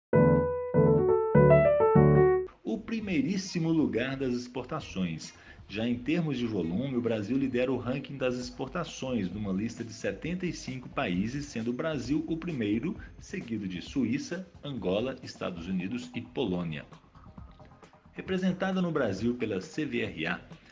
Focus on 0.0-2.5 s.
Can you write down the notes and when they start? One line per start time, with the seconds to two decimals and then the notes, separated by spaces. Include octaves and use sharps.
0.13 E2 D3 A3 B4
0.74 E2 D3 A3 B4
0.86 A4
0.98 F#4
1.08 A4
1.34 D2 D3 F#3 A3 B4
1.50 E5
1.65 D5
1.80 A4
1.95 D2 D3 F#3 A3 F#4
2.15 F#4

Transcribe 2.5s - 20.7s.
o primeiríssimo lugar das exportações já em termos de volume, o Brasil lidera o ranking das exportações, numa lista de 75 países, sendo o Brasil o primeiro, seguido de Suíça, Angola, Estados Unidos e Polônia. Representada no Brasil pela CVRA,